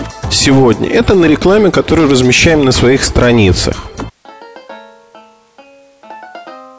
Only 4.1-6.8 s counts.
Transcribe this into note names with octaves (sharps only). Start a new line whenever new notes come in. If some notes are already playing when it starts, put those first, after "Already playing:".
C#4 A4
A#4
C5
A3 A#4 C#5
A3
C#4
A3
A5
F#5
F5
C4 C5 D#5